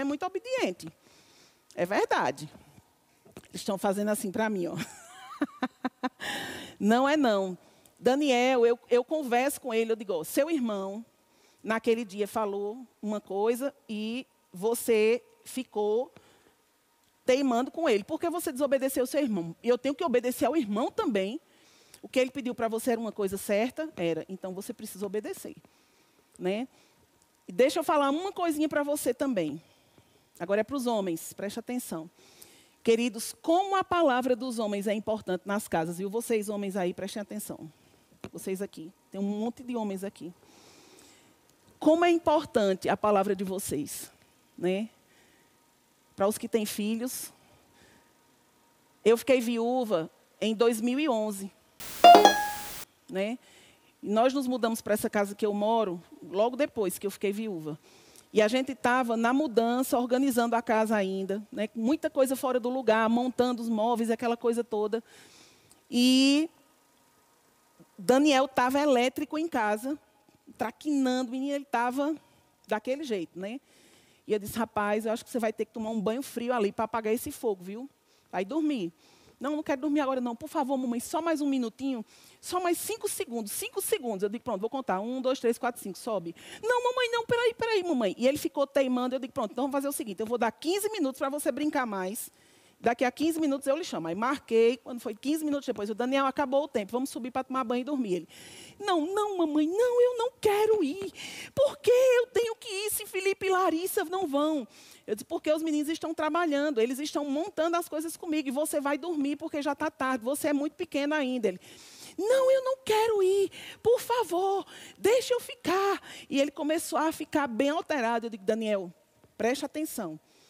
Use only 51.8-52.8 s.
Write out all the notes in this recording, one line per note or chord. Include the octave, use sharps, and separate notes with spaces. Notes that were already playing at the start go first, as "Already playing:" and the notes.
F5
G#4
G#5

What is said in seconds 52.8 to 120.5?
né? E nós nos mudamos para essa casa que eu moro logo depois que eu fiquei viúva. E a gente estava na mudança, organizando a casa ainda, né? muita coisa fora do lugar, montando os móveis, aquela coisa toda. E Daniel estava elétrico em casa, traquinando, e ele estava daquele jeito, né? E eu disse, rapaz, eu acho que você vai ter que tomar um banho frio ali para apagar esse fogo, viu? Vai dormir. Não, não quero dormir agora, não. Por favor, mamãe, só mais um minutinho. Só mais cinco segundos. Cinco segundos. Eu digo, pronto, vou contar. Um, dois, três, quatro, cinco. Sobe. Não, mamãe, não. Peraí, peraí, mamãe. E ele ficou teimando. Eu digo, pronto, então vamos fazer o seguinte. Eu vou dar 15 minutos para você brincar mais. Daqui a 15 minutos eu lhe chamo. Aí marquei, quando foi 15 minutos depois, o Daniel acabou o tempo, vamos subir para tomar banho e dormir. Ele, não, não, mamãe, não, eu não quero ir. Larissa não vão? Eu disse, porque os meninos estão trabalhando, eles estão montando as coisas comigo, e você vai dormir porque já está tarde, você é muito pequeno ainda. Ele, não, eu não quero ir, por favor, deixa eu ficar. E ele começou a ficar bem alterado. Eu digo, Daniel, preste atenção